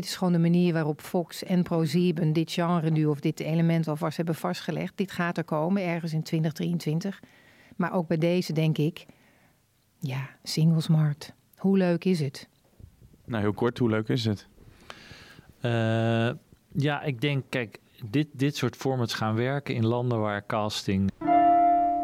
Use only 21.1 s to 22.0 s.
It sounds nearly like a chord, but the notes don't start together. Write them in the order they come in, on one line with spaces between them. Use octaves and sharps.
E4 D4 F5 E5 D5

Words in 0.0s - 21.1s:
is gewoon de manier waarop Fox en ProSieben dit genre nu of dit element alvast hebben vastgelegd. Dit gaat er komen ergens in 2023. Maar ook bij deze denk ik, ja, singlesmarkt. Hoe leuk is het? Nou, heel kort, hoe leuk is het? Uh, ja, ik denk, kijk, dit, dit soort formats gaan werken in landen waar casting